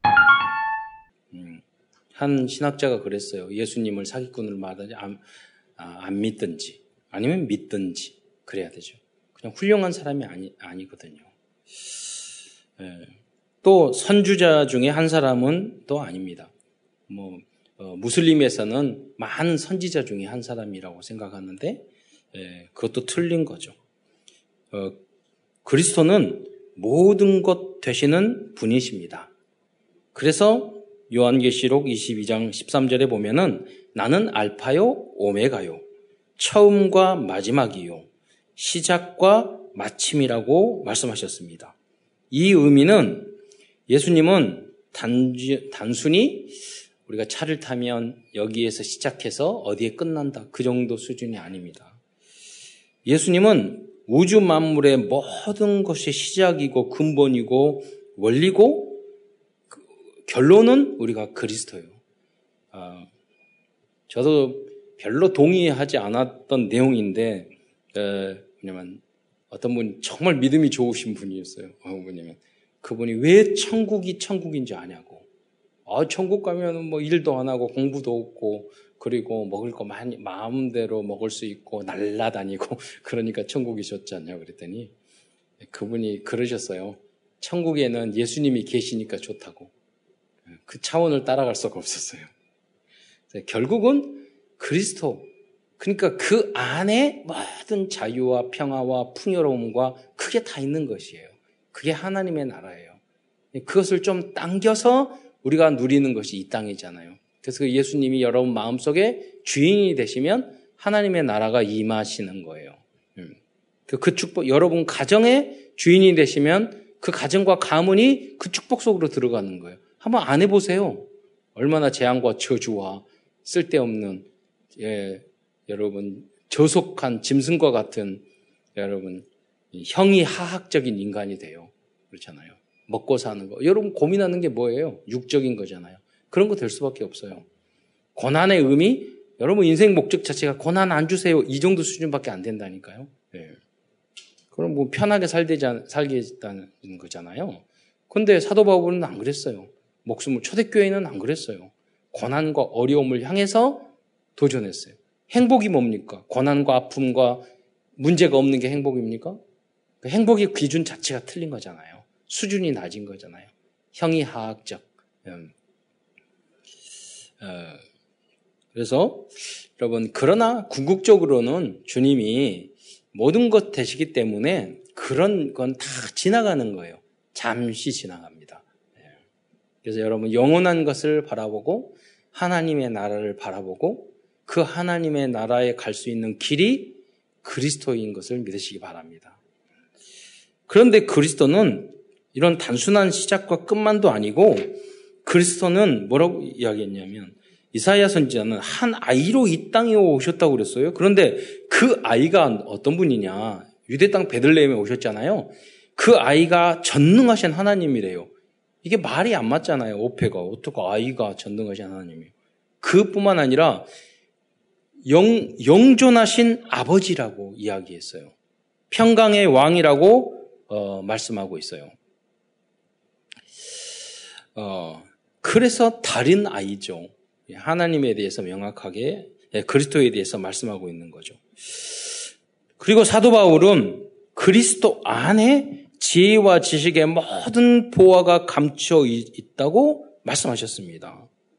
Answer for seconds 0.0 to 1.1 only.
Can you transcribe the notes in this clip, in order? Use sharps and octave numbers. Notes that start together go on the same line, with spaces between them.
G#5
F6
C#6
A5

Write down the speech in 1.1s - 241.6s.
음, 한 신학자가 그랬어요. 예수님을 사기꾼을 말하든지 안, 아, 안 믿든지 아니면 믿든지 그래야 되죠. 그냥 훌륭한 사람이 아니, 아니거든요. 예. 또 선주자 중에 한 사람은 또 아닙니다. 뭐 어, 무슬림에서는 많은 선지자 중에 한 사람이라고 생각하는데 예, 그것도 틀린 거죠. 어, 그리스도는 모든 것 되시는 분이십니다. 그래서 요한계시록 22장 13절에 보면은 나는 알파요 오메가요 처음과 마지막이요 시작과 마침이라고 말씀하셨습니다. 이 의미는 예수님은 단지, 단순히 우리가 차를 타면 여기에서 시작해서 어디에 끝난다 그 정도 수준이 아닙니다. 예수님은 우주 만물의 모든 것이 시작이고 근본이고 원리고 그 결론은 우리가 그리스도예요. 아, 저도 별로 동의하지 않았던 내용인데 에, 왜냐면 어떤 분 정말 믿음이 좋으신 분이었어요. 어, 뭐냐면 그분이 왜 천국이 천국인지 아냐고. 아, 천국 가면은 뭐 일도 안 하고 공부도 없고 그리고 먹을 거 많이 마음대로 먹을 수 있고 날라다니고 그러니까 천국이셨잖아요. 그랬더니 그분이 그러셨어요. 천국에는 예수님이 계시니까 좋다고. 그 차원을 따라갈 수가 없었어요. 결국은 그리스도 그러니까 그 안에 모든 자유와 평화와 풍요로움과 그게 다 있는 것이에요. 그게 하나님의 나라예요. 그것을 좀 당겨서 우리가 누리는 것이 이 땅이잖아요. 그래서 그 예수님이 여러분 마음속에 주인이 되시면 하나님의 나라가 임하시는 거예요. 음. 그, 그 축복, 여러분 가정의 주인이 되시면 그 가정과 가문이 그 축복 속으로 들어가는 거예요. 한번 안 해보세요. 얼마나 재앙과 저주와 쓸데없는, 예, 여러분, 저속한 짐승과 같은, 여러분, 형이 하학적인 인간이 돼요. 그렇잖아요. 먹고 사는 거. 여러분 고민하는 게 뭐예요? 육적인 거잖아요. 그런 거 될 수밖에 없어요. 고난의 의미? 여러분 인생 목적 자체가 고난 안 주세요. 이 정도 수준밖에 안 된다니까요. 네. 그럼 뭐 편하게 살되자, 살겠다는 거잖아요. 근데 사도 바울은 안 그랬어요. 목숨을 초대교회는 안 그랬어요. 고난과 어려움을 향해서 도전했어요. 행복이 뭡니까? 고난과 아픔과 문제가 없는 게 행복입니까? 그 행복의 기준 자체가 틀린 거잖아요. 수준이 낮은 거잖아요. 형이 하학적. 음. 어, 그래서 여러분 그러나 궁극적으로는 주님이 모든 것 되시기 때문에 그런 건 다 지나가는 거예요. 잠시 지나갑니다. 네. 그래서 여러분 영원한 것을 바라보고 하나님의 나라를 바라보고 그 하나님의 나라에 갈 수 있는 길이 그리스도인 것을 믿으시기 바랍니다. 그런데 그리스도는 이런 단순한 시작과 끝만도 아니고 그리스도는 뭐라고 이야기했냐면 이사야 선지자는 한 아이로 이 땅에 오셨다고 그랬어요. 그런데 그 아이가 어떤 분이냐? 유대 땅 베들레헴에 오셨잖아요. 그 아이가 전능하신 하나님이래요. 이게 말이 안 맞잖아요. 오페가 어떻게 아이가 전능하신 하나님이에요. 그뿐만 아니라 영, 영존하신 아버지라고 이야기했어요. 평강의 왕이라고 어, 말씀하고 있어요. 어, 그래서 다른 아이죠. 하나님에 대해서 명확하게 예, 그리스도에 대해서 말씀하고 있는 거죠. 그리고 사도 바울은 그리스도 안에 지혜와 지식의 모든 보화가 감춰 있다고 말씀하셨습니다.